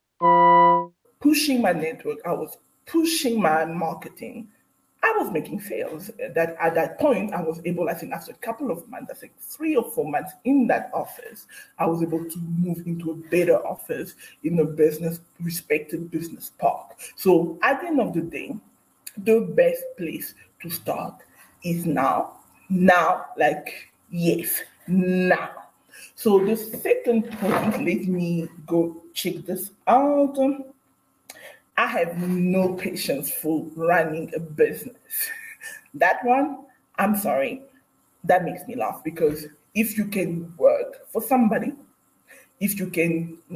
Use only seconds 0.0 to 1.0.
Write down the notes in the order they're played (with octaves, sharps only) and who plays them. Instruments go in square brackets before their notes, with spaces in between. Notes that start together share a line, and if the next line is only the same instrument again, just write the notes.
[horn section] F3 B5